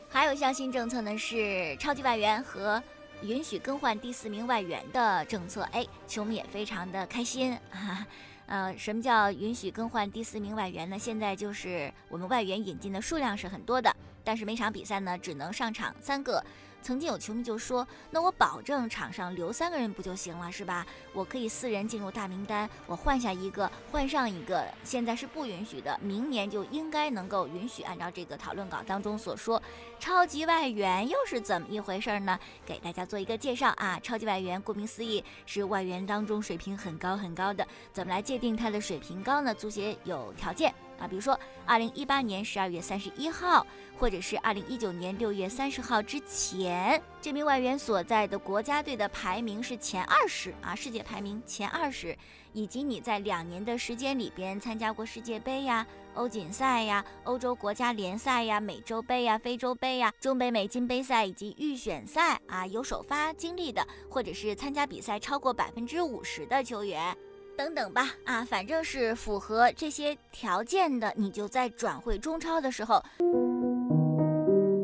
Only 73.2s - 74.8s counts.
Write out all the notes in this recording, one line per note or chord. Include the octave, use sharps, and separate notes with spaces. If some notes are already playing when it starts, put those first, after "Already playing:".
Already playing: F4
B3
B3
D#3
D#4
G3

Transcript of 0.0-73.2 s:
还有一项新政策呢，是超级外援和允许更换第四名外援的政策，哎，球迷也非常的开心啊。呃，什么叫允许更换第四名外援呢？现在就是我们外援引进的数量是很多的，但是每场比赛呢只能上场三个。曾经有球迷就说：“那我保证场上留三个人不就行了，是吧？我可以四人进入大名单，我换下一个，换上一个。现在是不允许的，明年就应该能够允许。按照这个讨论稿当中所说，超级外援又是怎么一回事呢？给大家做一个介绍啊。超级外援顾名思义是外援当中水平很高很高的。怎么来界定他的水平高呢？足协有条件。”啊，比如说二零一八年十二月三十一号，或者是二零一九年六月三十号之前，这名外援所在的国家队的排名是前二十啊，世界排名前二十，以及你在两年的时间里边参加过世界杯呀、欧锦赛呀、欧洲国家联赛呀、美洲杯呀、非洲杯呀、中北美金杯赛以及预选赛啊，有首发经历的，或者是参加比赛超过百分之五十的球员。等等吧，啊，反正是符合这些条件的，你就在转会中超的时候